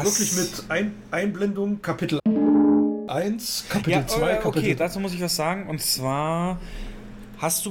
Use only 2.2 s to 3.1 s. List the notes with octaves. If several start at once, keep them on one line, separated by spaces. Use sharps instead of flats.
A3
D4
G#4